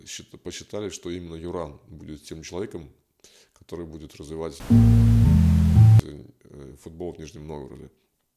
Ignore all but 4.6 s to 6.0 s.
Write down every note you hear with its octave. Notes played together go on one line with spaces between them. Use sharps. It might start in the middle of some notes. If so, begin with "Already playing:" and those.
A1 A2 F3 A#3
E2 C3 E3 G#3
A2 F3